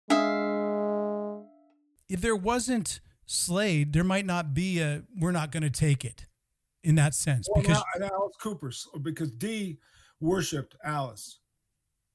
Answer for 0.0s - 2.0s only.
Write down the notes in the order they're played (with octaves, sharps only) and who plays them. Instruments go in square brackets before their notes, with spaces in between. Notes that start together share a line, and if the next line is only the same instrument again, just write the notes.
[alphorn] G#3 [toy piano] D4 D#6 [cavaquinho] E5 F5